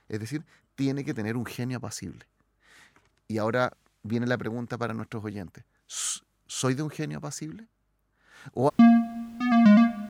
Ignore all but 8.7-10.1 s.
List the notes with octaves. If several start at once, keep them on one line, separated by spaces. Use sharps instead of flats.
A#3
B3
A#3
G#3
A#3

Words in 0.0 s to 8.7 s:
es decir, tiene que tener un genio apacible. Y ahora viene la pregunta para nuestros oyentes, ¿soy de un genio apacible? ¿O